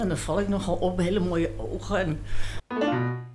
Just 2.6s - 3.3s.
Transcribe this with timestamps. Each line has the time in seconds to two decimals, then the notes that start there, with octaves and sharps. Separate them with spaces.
2.71 B3
2.76 A3
2.81 D4
2.87 F4
2.92 B2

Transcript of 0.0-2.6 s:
En daar val ik nogal op, hele mooie ogen. En,